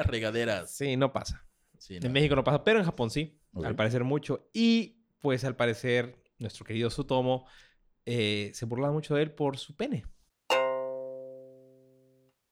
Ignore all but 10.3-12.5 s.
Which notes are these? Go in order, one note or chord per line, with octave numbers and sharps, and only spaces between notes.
C3 C5 A#5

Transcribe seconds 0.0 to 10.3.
regaderas. Sí, no pasa. Sí. En México no pasa, pero en Japón sí, al parecer mucho. Y pues al parecer nuestro querido Sutomo eh, se burlaba mucho de él por su pene.